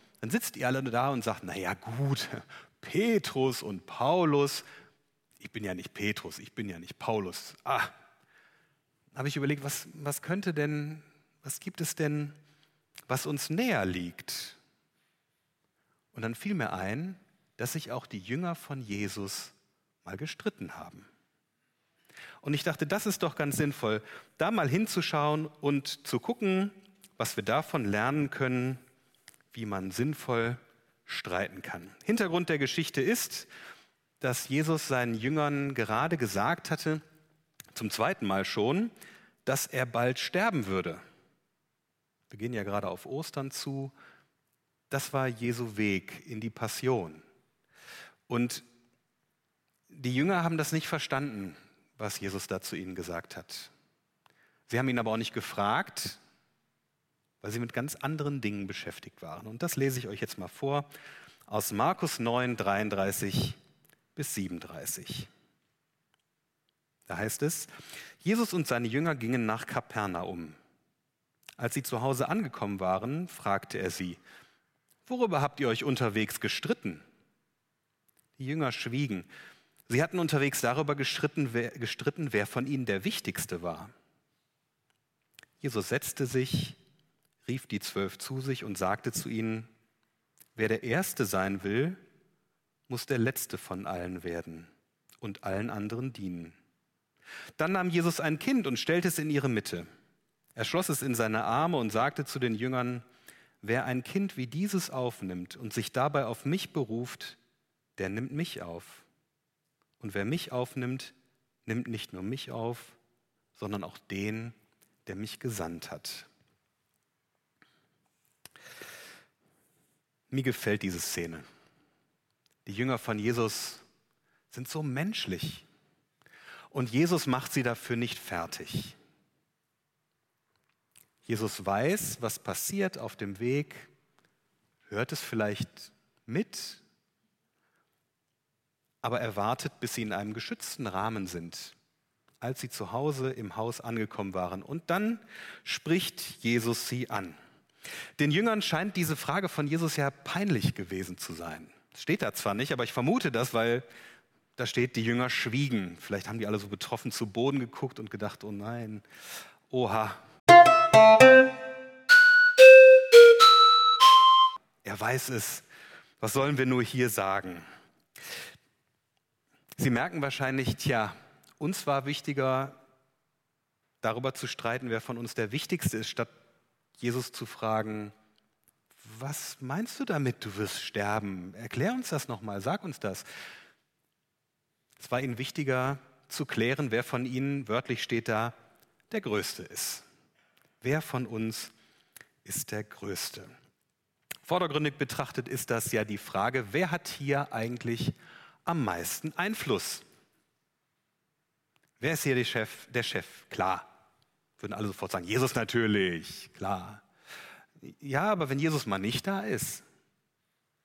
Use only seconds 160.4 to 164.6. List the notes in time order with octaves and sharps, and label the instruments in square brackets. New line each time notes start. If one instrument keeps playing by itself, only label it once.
[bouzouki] F4
E5
A3
C4
[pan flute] F#6
C5
A#4
E6
C6